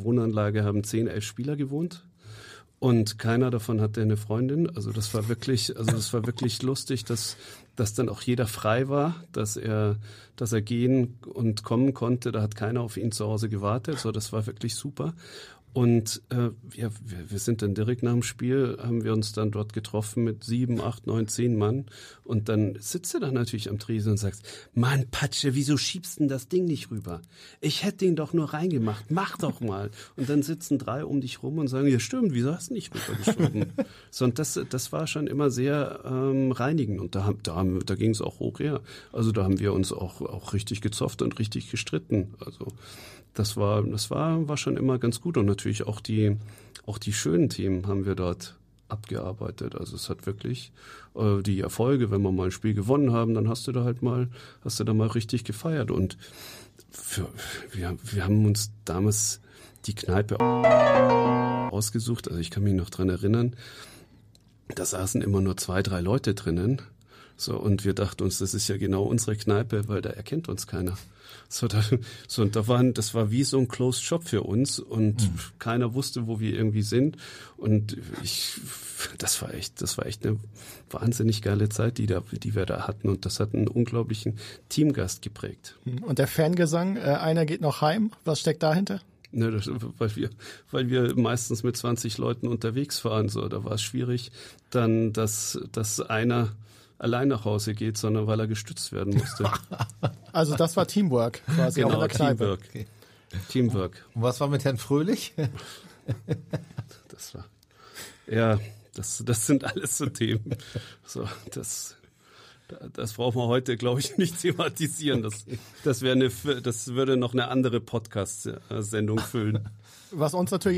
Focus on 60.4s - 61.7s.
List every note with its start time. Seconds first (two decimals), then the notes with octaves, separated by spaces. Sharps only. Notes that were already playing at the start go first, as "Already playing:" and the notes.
Already playing: B2 A#4
60.64 B2 E5
60.71 D#5
60.79 D5
60.86 C#5
60.94 B2 C5
61.09 A#4
61.25 B2